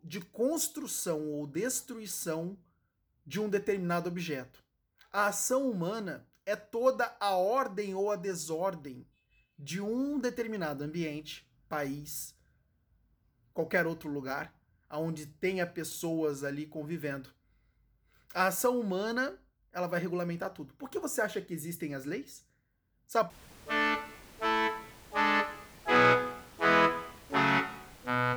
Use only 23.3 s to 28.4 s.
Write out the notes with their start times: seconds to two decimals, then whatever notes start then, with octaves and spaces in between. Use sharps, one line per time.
23.69 A3 D4 A4
24.41 A3 E4 A4
25.14 G#3 D4 A4
25.87 B2 F#3 B3 E4 G#4
26.60 E3 G#3 B3 E4
27.32 C#3 F#3 A3 C#4 G#4
28.06 B2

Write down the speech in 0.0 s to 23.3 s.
de construção ou destruição de um determinado objeto. A ação humana é toda a ordem ou a desordem de um determinado ambiente, país, qualquer outro lugar, onde tenha pessoas ali convivendo. A ação humana, ela vai regulamentar tudo. Por que você acha que existem as leis? Sabe